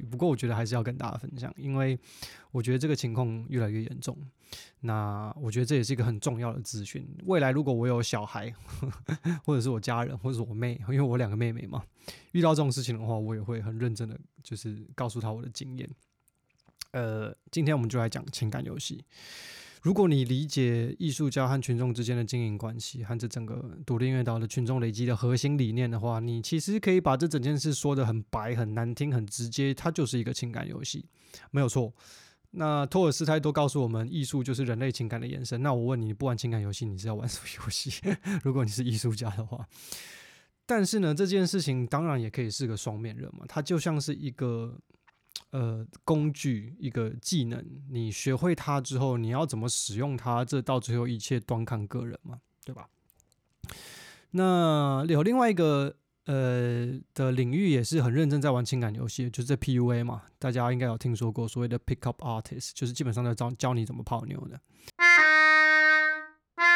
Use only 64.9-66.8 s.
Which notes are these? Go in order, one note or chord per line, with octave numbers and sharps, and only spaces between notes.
F4
D#4
F4